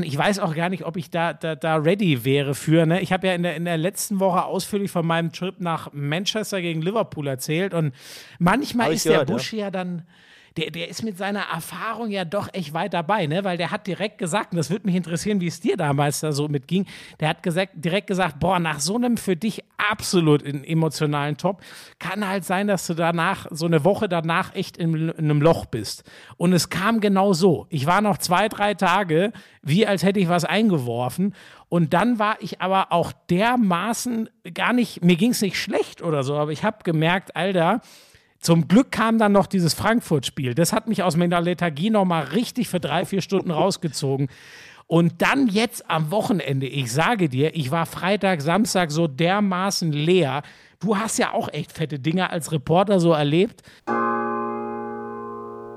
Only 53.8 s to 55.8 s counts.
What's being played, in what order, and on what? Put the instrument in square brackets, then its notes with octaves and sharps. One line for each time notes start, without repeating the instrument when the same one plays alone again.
[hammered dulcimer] A#2 F4 G#4 C5